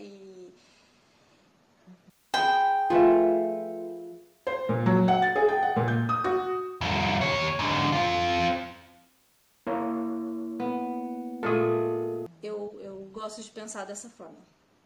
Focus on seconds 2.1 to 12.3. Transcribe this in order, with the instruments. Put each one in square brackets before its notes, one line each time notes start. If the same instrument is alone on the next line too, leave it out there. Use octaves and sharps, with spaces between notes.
[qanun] G#4 C5 [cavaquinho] G5 [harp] B5 C#7
[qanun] F3 [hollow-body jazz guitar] A3 F4 [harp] G#4 B4 E5
[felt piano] C5
A#2
F#3
F#5
A6
G#4
G5
F#5
A#2
G6
D#6
F#4
[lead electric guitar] C2 F2
D#2 C#5
G#2 D3
C4 F4
[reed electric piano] A#3 E4 C#5
[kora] B3
[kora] A#2 G#3 A3 [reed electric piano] A4 D#6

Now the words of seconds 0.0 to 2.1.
E uhum.